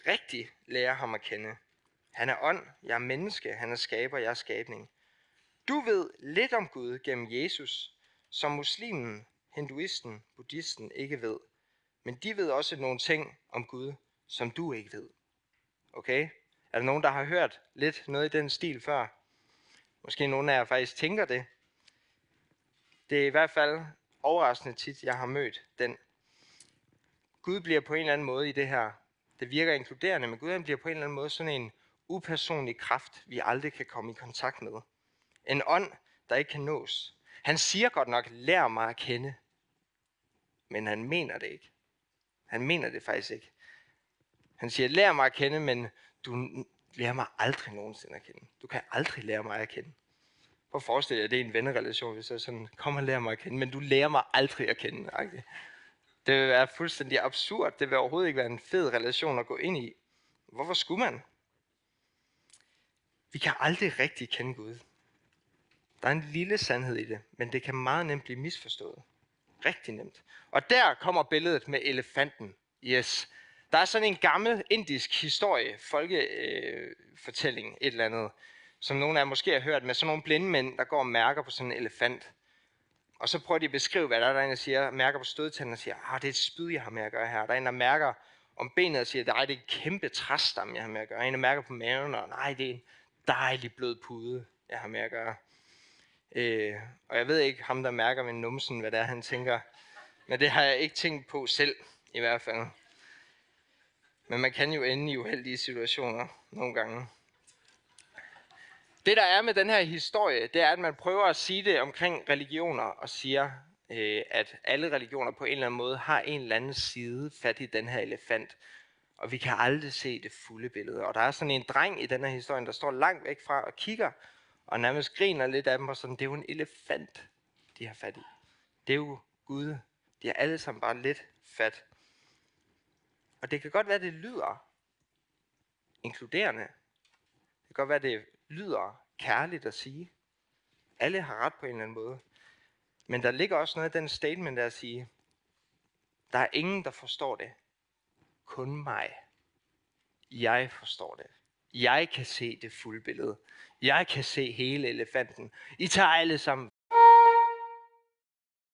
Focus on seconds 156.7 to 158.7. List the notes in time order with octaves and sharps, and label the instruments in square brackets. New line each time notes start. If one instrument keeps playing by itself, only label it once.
[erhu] A#4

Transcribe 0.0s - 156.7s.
rigtig lære ham at kende. Han er ånd, jeg er menneske, han er skaber, jeg er skabning. Du ved lidt om Gud gennem Jesus, som muslimen, hinduisten, buddhisten ikke ved. Men de ved også nogle ting om Gud, som du ikke ved. Okay? Er der nogen, der har hørt lidt noget i den stil før? Måske nogle af jer faktisk tænker det. Det er i hvert fald overraskende tit, jeg har mødt den. Gud bliver på en eller anden måde i det her, det virker inkluderende, men Gud bliver på en eller anden måde sådan en upersonlig kraft, vi aldrig kan komme i kontakt med. En ånd, der ikke kan nås. Han siger godt nok, lær mig at kende, men han mener det ikke. Han mener det faktisk ikke. Han siger, lær mig at kende, men du lærer mig aldrig nogensinde at kende. Du kan aldrig lære mig at kende. Prøv at forestille dig, det er en vennerelation, hvis jeg sådan, kom og lær mig at kende, men du lærer mig aldrig at kende. Okay? Det vil være fuldstændig absurd. Det vil overhovedet ikke være en fed relation at gå ind i. Hvorfor skulle man? Vi kan aldrig rigtig kende Gud. Der er en lille sandhed i det, men det kan meget nemt blive misforstået. Rigtig nemt. Og der kommer billedet med elefanten. Yes. Der er sådan en gammel indisk historie, folkefortælling, øh, et eller andet, som nogle af jer måske har hørt med sådan nogle blinde mænd, der går og mærker på sådan en elefant. Og så prøver de at beskrive, hvad der er, der er en, der siger, mærker på stødtanden og siger, ah, det er et spyd, jeg har med at gøre her. Der er en, der mærker om benet og siger, nej, det er en kæmpe træstam, jeg har med at gøre. En, der mærker på maven, og nej, det er en dejlig blød pude, jeg har med at gøre. Øh, og jeg ved ikke, ham der mærker med numsen, hvad det er, han tænker. Men det har jeg ikke tænkt på selv, i hvert fald. Men man kan jo ende i uheldige situationer nogle gange. Det der er med den her historie, det er, at man prøver at sige det omkring religioner og siger, øh, at alle religioner på en eller anden måde har en eller anden side fat i den her elefant. Og vi kan aldrig se det fulde billede. Og der er sådan en dreng i den her historie, der står langt væk fra og kigger, og nærmest griner lidt af dem, og sådan, det er jo en elefant, de har fat i. Det er jo Gud. De har alle sammen bare lidt fat. Og det kan godt være, det lyder inkluderende. Det kan godt være, det lyder kærligt at sige. Alle har ret på en eller anden måde. Men der ligger også noget i den statement der at sige, der er ingen, der forstår det. Kun mig. Jeg forstår det. Jeg kan se det fulde billede. Jeg kan se hele elefanten. I tager alle sammen